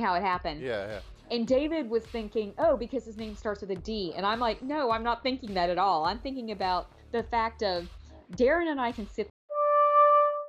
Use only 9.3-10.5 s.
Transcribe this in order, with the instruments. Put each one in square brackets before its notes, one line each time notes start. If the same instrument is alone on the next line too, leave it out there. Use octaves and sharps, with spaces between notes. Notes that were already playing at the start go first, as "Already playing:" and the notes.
[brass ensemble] D5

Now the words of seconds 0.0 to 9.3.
how it happened. Yeah, yeah. And David was thinking, oh, because his name starts with a D. And I'm like, no, I'm not thinking that at all. I'm thinking about the fact of Darren and I can sit